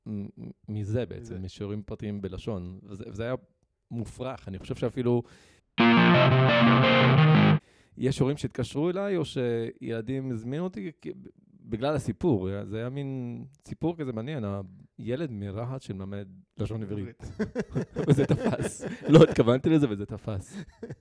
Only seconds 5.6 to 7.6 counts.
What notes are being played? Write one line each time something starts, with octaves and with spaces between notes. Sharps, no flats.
A#3 F4
F3
C3 D#5
C3
A#3 D5
C3
A#3 C5
C3
D#3
G#3